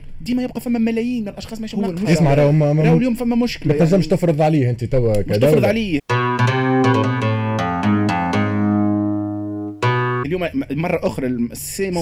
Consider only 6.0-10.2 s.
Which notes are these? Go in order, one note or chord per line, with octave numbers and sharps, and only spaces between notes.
B2
B2
C3
B2
A2
B2
A2
F2
G#2
F2
G#2
B2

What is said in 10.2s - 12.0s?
اليوم مرة أخرى سي